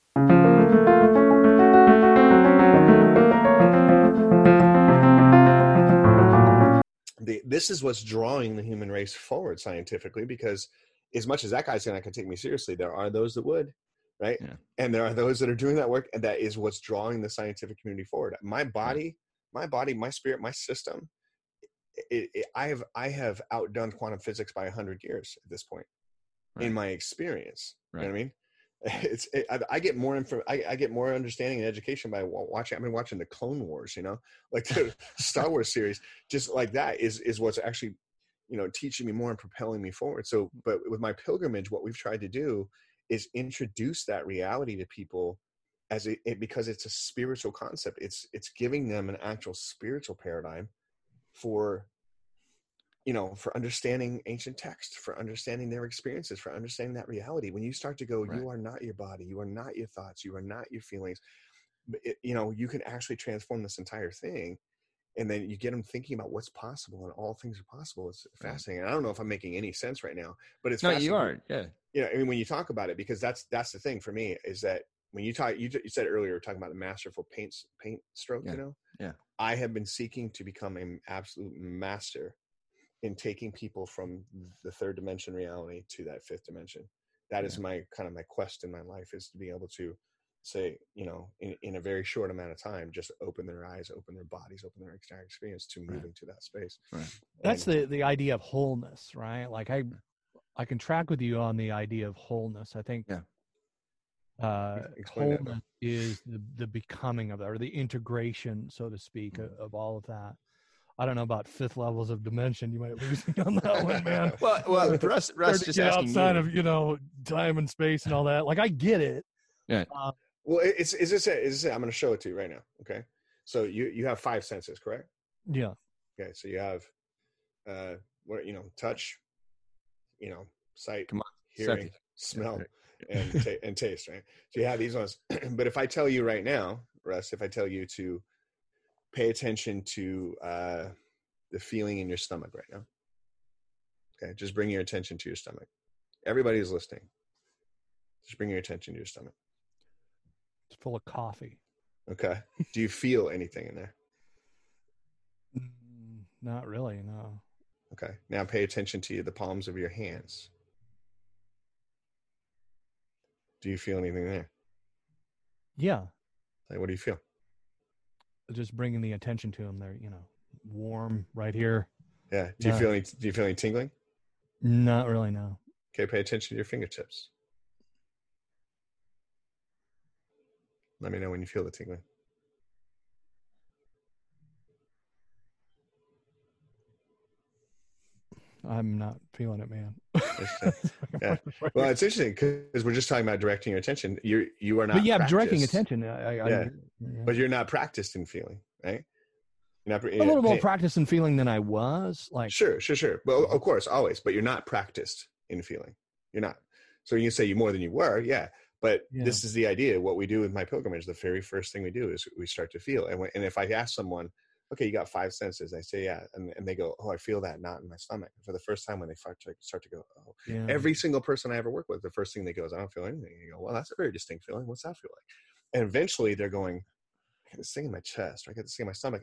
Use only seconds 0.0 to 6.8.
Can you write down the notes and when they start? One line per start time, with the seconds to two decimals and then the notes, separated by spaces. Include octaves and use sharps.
0.16 C#3
0.29 F3
0.45 A#3
0.58 A3
0.72 A3
0.87 F4
1.01 A3
1.15 C#4
1.31 C#4
1.44 A3
1.59 F#4
1.73 F#4
1.87 A3
2.02 F#4
2.16 C4
2.31 F#3
2.45 C#4
2.59 F#3
2.74 D#3
2.88 A3
3.02 A3
3.16 A#3
3.31 A#4
3.45 C#5
3.60 F3
3.73 C4
3.89 F3
4.03 A3
4.17 A3
4.31 F3
4.45 F3
4.60 F3
4.74 C4
4.88 C3
5.03 C4
5.18 C3
5.32 F4
5.46 C4
5.60 C4
5.75 F3
5.89 F3
6.04 A2
6.18 F#3
6.33 A#2
6.47 A#2
6.60 C#4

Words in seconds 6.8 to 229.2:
the, this is what's drawing the human race forward scientifically because as much as that guy's not going to take me seriously, there are those that would, right? And there are those that are doing that work, and that is what's drawing the scientific community forward. My body, my body, my spirit, my system. It, it, I have I have outdone quantum physics by hundred years at this point in my experience. You know what I mean? It's it, I, I get more info. I, I get more understanding and education by watching. I've been watching the Clone Wars. You know, like the Star Wars series. Just like that is is what's actually you know teaching me more and propelling me forward. So, but with my pilgrimage, what we've tried to do is introduce that reality to people as it, it because it's a spiritual concept. It's it's giving them an actual spiritual paradigm for you know for understanding ancient text for understanding their experiences for understanding that reality when you start to go you are not your body you are not your thoughts you are not your feelings but it, you know you can actually transform this entire thing and then you get them thinking about what's possible and all things are possible it's Right. fascinating i don't know if i'm making any sense right now but it's No, you fascinating. are, yeah. you know i mean when you talk about it because that's that's the thing for me is that when you talk you, you said earlier talking about the masterful paint paint stroke Yeah. you know Yeah. I have been seeking to become an absolute master in taking people from the third dimension reality to that fifth dimension. That is my kind of my quest in my life is to be able to say, you know, in, in a very short amount of time, just open their eyes, open their bodies, open their entire experience to moving to that space. That's the the idea of wholeness, right? Like I I can track with you on the idea of wholeness. I think yeah. Uh wholeness is the the becoming of that or the integration, so to speak, of, of all of that. I don't know about fifth levels of dimension. You might lose me on that one, man. Well- well, Russ- Russ Start just asking outside you. of you know time and space and all that. Like I get it. Yeah. Uh, Well, it's is this it? Is this it? I'm going to show it to you right now. Okay. So you you have five senses, correct? yeah. Okay. So you have, uh, what you know, touch, you know, sight, Come on, hearing, Seth. Smell, and ta- and taste. Right. So you have these ones. but if I tell you right now, Russ, if I tell you to pay attention to uh, the feeling in your stomach right now. Okay. Just bring your attention to your stomach. Everybody's listening. Just bring your attention to your stomach. It's full of coffee. Okay. Do you feel anything in there? Mm, Not really, no. Okay. Now pay attention to the palms of your hands. Do you feel anything there? Yeah. Like, what do you feel? Just bringing the attention to them. They're, you know, warm right here. Yeah. Do you feel any? Do you feel any tingling? Not really, no. Okay. Pay attention to your fingertips. Let me know when you feel the tingling. I'm not feeling it, man. Yeah. Well, it's interesting because we're just talking about directing your attention. You you are not. but yeah, directing attention. I, I, Yeah. I, but you're not practiced in feeling, right? Not, a little more practice in feeling than I was. Like Sure, sure, sure. Well, of course, always. But you're not practiced in feeling. You're not. So you can say you more than you were, yeah. But Yeah. this is the idea. What we do with my pilgrimage, the very first thing we do is we start to feel. And, when, and if I ask someone, okay, you got five senses, I say, yeah. And, and they go, oh, I feel that knot in my stomach. For the first time when they start to, start to go, oh, Yeah. every single person I ever work with, the first thing they go is, I don't feel anything. And you go, well, that's a very distinct feeling. What's that feel like? And eventually they're going, I get this thing in my chest, or I get this thing in my stomach.